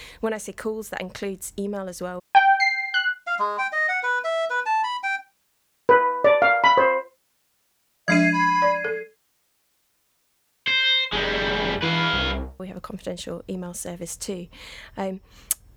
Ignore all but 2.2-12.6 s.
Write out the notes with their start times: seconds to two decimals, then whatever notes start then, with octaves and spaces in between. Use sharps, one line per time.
2.35 G5
2.60 C7
2.94 F#6
3.27 F5
3.39 G#3
3.58 G5
3.73 D#5
3.89 F#5
4.03 B4
4.24 E5
4.50 B4
4.66 A5
4.84 B5
5.03 G5
5.89 B4
6.24 D5
6.42 F5
6.64 B5
6.77 C5
8.08 F3 G#3 D4 E5 G#6 C7 D#7
8.33 B5
8.62 D5
8.85 A4
10.68 C5
11.12 F1 G3 G#3
11.82 E3 B4 F5
12.13 C2